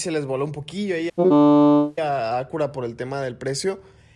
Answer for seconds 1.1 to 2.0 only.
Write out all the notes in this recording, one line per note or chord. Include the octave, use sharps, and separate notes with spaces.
F3
F#3
D3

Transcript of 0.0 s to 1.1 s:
se les voló un poquillo ahí